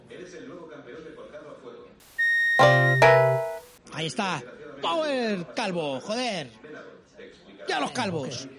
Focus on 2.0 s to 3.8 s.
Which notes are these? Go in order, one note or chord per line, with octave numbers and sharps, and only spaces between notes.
A#6
C3 C4 F4 D5
A#4 B4 E5 G#5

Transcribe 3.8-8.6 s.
Ahí está. Power Calvo, joder. Ya los calvos.